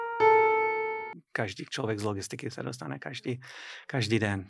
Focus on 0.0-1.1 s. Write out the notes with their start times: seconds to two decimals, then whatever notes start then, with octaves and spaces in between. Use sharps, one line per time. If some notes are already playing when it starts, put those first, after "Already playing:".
Already playing: A#4
0.20 A4